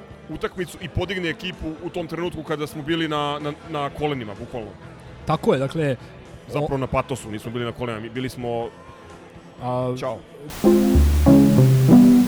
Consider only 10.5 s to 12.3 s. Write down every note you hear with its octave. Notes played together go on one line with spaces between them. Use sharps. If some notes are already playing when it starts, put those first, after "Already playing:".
G#3 C4 F4
D2
C#3 E3 G#3 C#4
C3
E3 G3 B3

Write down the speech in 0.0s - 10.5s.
utakmicu i podigne ekipu u tom trenutku kada smo bili na, na, na kolenima, bukvalno. Tako je, dakle... Zapravo na patosu, nismo bili na kolenima, mi bili smo... A, Ćao.